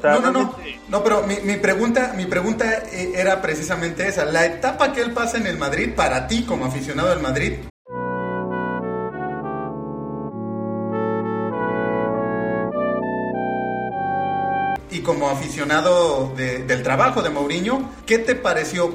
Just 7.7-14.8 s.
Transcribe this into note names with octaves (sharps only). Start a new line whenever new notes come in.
B1 B2 F#3 A3 C#4 B4
B4
A4
D2 C#3 E3 A3 F#4
G4
A2 F#3 C#4
A4
A4
B1 A2 F#3 C#4 B4
C#5
B1 B2 A3 C#4 D5
A5
G5
G1 G2 F#3 C#4 G5